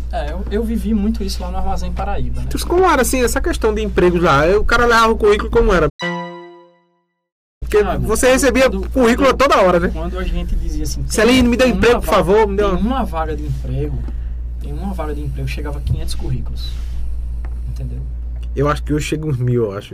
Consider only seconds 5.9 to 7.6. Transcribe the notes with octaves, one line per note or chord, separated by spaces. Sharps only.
F3 B5 B6